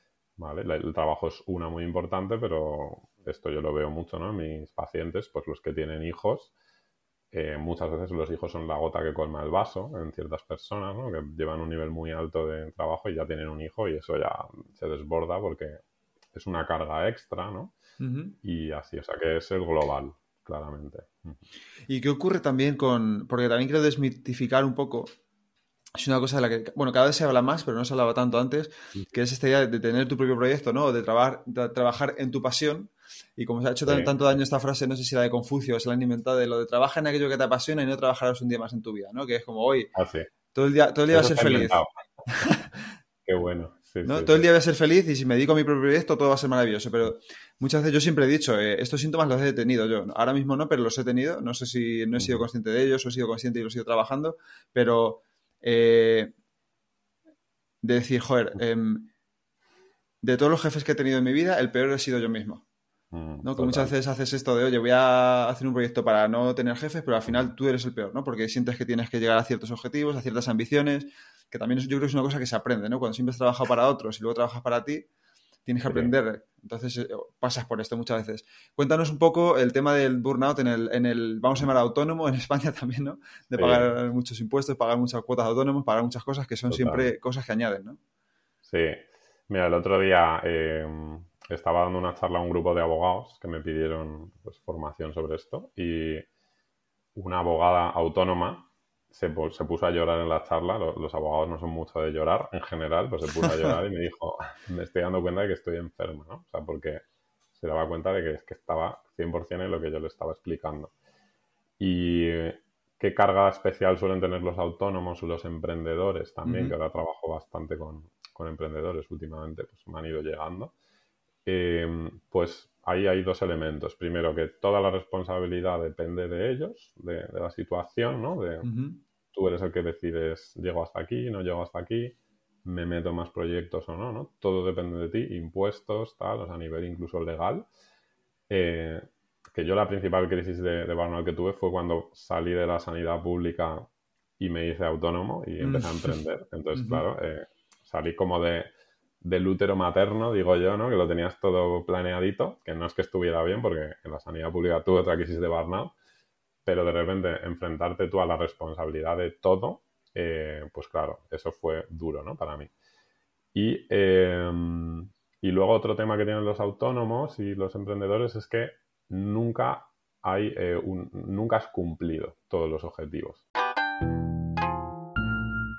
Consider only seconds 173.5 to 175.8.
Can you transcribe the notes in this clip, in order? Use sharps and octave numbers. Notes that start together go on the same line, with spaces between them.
B2 B3 G4
D4 G5
E2 B2 E3
F3 G#4
A#1 A2 F6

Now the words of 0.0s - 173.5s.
¿Vale? El trabajo es una muy importante, pero esto yo lo veo mucho, ¿no? En mis pacientes, pues los que tienen hijos, eh, muchas veces los hijos son la gota que colma el vaso en ciertas personas, ¿no? que llevan un nivel muy alto de trabajo y ya tienen un hijo y eso ya se desborda porque es una carga extra, ¿no? Y así, o sea que es el global, claramente. ¿Y qué ocurre también con, porque también quiero desmitificar un poco, es una cosa de la que, bueno, cada vez se habla más, pero no se hablaba tanto antes, que es esta idea de tener tu propio proyecto, ¿no? De, de trabajar en tu pasión y como se ha hecho tanto daño esta frase, no sé si la de Confucio o se la han inventado, de lo de trabaja en aquello que te apasiona y no trabajarás un día más en tu vida, ¿no? Que es como hoy, ah, todo el día, todo el día va a ser feliz. Qué bueno. Todo el día voy a ser feliz y si me dedico a mi propio proyecto todo va a ser maravilloso. Pero muchas veces yo siempre he dicho, eh, estos síntomas los he tenido yo. Ahora mismo no, pero los he tenido. No sé si no he sido consciente de ellos o he sido consciente y los he ido trabajando. Pero eh, de decir, joder, em, de todos los jefes que he tenido en mi vida, el peor he sido yo mismo. Mm, ¿no? Que muchas veces haces esto de, oye, voy a hacer un proyecto para no tener jefes, pero al final tú eres el peor, ¿no? Porque sientes que tienes que llegar a ciertos objetivos, a ciertas ambiciones, que también yo creo que es una cosa que se aprende, ¿no? Cuando siempre has trabajado para otros y luego trabajas para ti, tienes que aprender. Entonces eh, pasas por esto muchas veces. Cuéntanos un poco el tema del burnout en el, en el vamos a llamar autónomo, en España también, ¿no? De pagar muchos impuestos, pagar muchas cuotas de autónomos, pagar muchas cosas que son siempre cosas que añaden, ¿no? Sí. Mira, el otro día... Eh estaba dando una charla a un grupo de abogados que me pidieron pues, formación sobre esto y una abogada autónoma se, se, puso a llorar en la charla. Los, abogados no son mucho de llorar en general, pues se puso a llorar y me dijo, me estoy dando cuenta de que estoy enferma, ¿no? O sea, porque se daba cuenta de que es que estaba 100% en lo que yo le estaba explicando. Y qué carga especial suelen tener los autónomos o los emprendedores también, que ahora trabajo bastante con, con emprendedores últimamente, pues me han ido llegando eh, pues ahí hay dos elementos. Primero, que toda la responsabilidad depende de ellos, de, la situación, ¿no? De, Tú eres el que decides, llego hasta aquí, no llego hasta aquí, me meto más proyectos o no, ¿no? Todo depende de ti, impuestos, tal, o sea, a nivel incluso legal. Eh, que yo la principal crisis de, de burnout que tuve fue cuando salí de la sanidad pública y me hice autónomo y empecé a mm. emprender. Entonces, claro, eh, salí como de del útero materno, digo yo, ¿no? Que lo tenías todo planeadito, que no es que estuviera bien, porque en la sanidad pública tuve otra crisis de burnout, pero de repente enfrentarte tú a la responsabilidad de todo, eh, pues claro, eso fue duro, ¿no? Para mí. Y, em, y luego otro tema que tienen los autónomos y los emprendedores es que nunca hay eh, un, nunca has cumplido todos los objetivos.